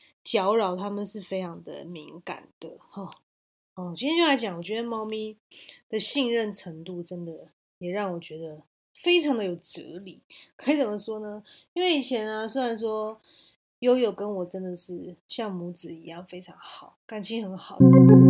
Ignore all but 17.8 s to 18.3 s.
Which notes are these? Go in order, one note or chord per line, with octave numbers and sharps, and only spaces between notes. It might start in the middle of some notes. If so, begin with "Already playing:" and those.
Already playing: C3 F#3 C4
C5
G#4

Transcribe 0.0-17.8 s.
搅扰，他们是非常的敏感的，哈。哦，今天就来讲，我觉得猫咪的信任程度真的也让我觉得非常的有哲理。可以怎么说呢？因为以前啊，虽然说。悠悠跟我真的是像母子一样非常好，感情很好。